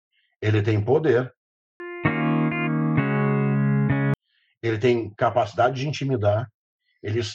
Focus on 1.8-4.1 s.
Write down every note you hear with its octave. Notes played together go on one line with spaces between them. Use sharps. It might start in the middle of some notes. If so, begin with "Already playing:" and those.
Already playing: F4
D#3 A#3 C#4 F4 F#4
F4
C#3 G#3 C#4 F#4
C#3 G#3 C#4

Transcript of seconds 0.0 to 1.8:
ele tem poder,